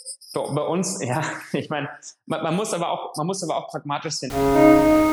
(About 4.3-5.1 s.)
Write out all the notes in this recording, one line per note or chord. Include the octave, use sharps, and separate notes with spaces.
C#3
D#4
D#4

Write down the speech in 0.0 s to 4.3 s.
bei, uns, ja, ich meine, man, man, muss aber auch, man muss aber auch pragmatisch sein.